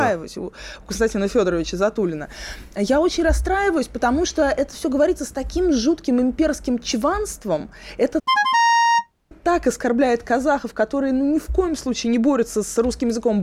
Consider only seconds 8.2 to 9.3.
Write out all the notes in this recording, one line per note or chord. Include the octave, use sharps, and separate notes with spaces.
C6
G#5
C6
A#5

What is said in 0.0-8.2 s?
расстраиваюсь. У Константина Федоровича Затулина. Я очень расстраиваюсь, потому что это все говорится с таким жутким имперским имперским чванством, это